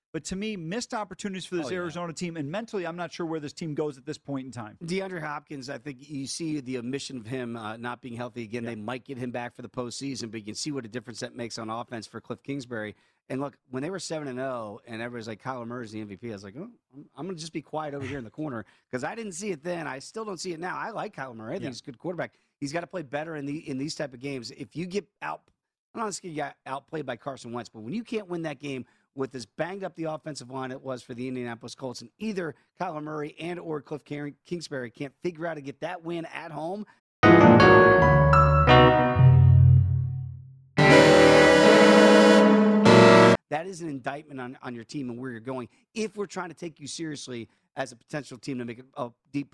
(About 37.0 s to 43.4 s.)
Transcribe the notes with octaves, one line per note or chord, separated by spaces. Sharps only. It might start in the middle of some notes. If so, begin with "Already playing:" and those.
G#2 E3 F3 G#3 D#5 F#5
A#2 D4
A1 E3 F#4 A#4 C#5
D2 D3 G#3 B5
E6
C3 B3 D#4 F#4
F#2 C3
D#2 D3 G3
C#4 D#4 B4
G#3 A3
A#2 F#3 A#3 D4 E4